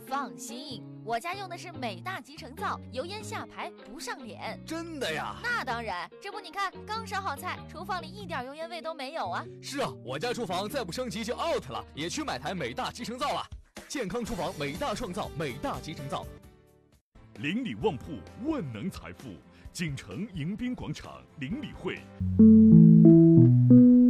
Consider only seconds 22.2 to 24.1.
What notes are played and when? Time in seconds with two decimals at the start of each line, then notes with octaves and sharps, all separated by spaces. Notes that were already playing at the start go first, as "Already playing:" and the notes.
Already playing: F#2
22.39 A3
22.72 E3
23.05 E4
23.37 B2
23.70 B3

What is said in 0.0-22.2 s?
放心，我家用的是美大集成灶，油烟下排不上脸。真的呀？那当然，这不你看，刚烧好菜，厨房里一点油烟味都没有啊。是啊，我家厨房再不升级就 out 了，也去买台美大集成灶了。健康厨房，美大创造，美大集成灶。邻里旺铺，万能财富。锦城迎宾广场邻里会，